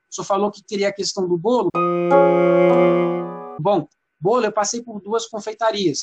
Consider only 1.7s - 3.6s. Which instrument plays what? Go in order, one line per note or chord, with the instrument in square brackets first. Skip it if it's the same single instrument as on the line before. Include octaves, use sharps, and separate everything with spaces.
[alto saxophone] F3 [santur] D#6
[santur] C#4 G#4
B3 D5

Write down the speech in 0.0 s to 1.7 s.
O senhor falou que queria a questão do bolo.